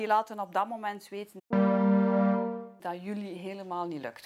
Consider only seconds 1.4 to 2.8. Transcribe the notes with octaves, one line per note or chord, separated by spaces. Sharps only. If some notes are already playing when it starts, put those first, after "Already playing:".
G3 A#3